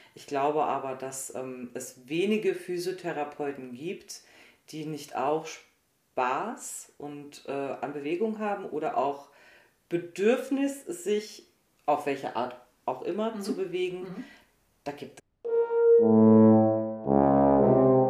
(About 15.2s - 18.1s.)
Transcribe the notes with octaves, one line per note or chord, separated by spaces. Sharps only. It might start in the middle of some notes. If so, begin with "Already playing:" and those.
A#4
A2
C#2
C3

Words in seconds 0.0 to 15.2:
Ich glaube aber, dass ähm, es wenige Physiotherapeuten gibt, die nicht auch Spaß und äh, an Bewegung haben oder auch Bedürfnis, sich auf welche Art auch immer mhm. zu bewegen, mhm. da gibt